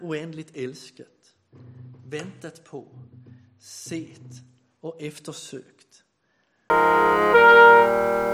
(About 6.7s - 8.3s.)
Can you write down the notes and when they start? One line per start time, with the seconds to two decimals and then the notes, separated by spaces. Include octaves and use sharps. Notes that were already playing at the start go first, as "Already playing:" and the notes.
Already playing: G#2 F3 G#3 A#4
7.33 A#2 G3 A#4